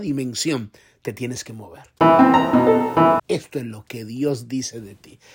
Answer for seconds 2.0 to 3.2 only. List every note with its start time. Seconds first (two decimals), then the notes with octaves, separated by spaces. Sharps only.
2.01 E3
2.19 C4
2.34 A#5
2.53 B2
2.67 A4
2.97 E3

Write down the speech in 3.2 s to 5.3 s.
Esto es lo que Dios dice de ti.